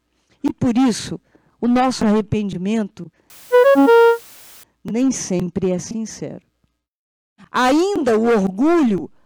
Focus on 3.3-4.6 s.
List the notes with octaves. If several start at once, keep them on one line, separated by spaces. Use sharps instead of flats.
B4
C#5
C#4
A#4